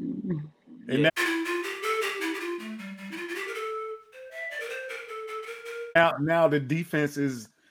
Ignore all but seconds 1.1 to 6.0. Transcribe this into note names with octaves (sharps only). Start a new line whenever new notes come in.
F4
E4
F4
G4
A4
G4
E4
G4
F4
A3
G3
G3
E4
F4
F4
G4
A#4
A4
C5
E5
D5
A#4
C5
A#4
A4
A4
A4
A#4
A#4